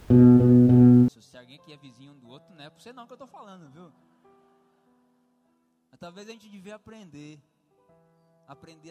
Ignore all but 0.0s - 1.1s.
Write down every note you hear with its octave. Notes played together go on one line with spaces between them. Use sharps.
B2
B2
B2